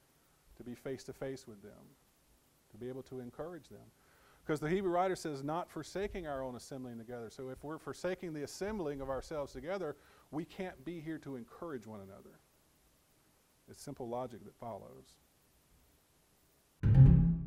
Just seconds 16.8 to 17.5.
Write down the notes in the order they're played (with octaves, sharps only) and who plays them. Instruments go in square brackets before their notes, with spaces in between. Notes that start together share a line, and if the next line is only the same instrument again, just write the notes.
[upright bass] A#2
C3
E3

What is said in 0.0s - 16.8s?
To be face to face with them, to be able to encourage them. Because the Hebrew writer says, not forsaking our own assembling together. So if we're forsaking the assembling of ourselves together, we can't be here to encourage one another. It's simple logic that follows.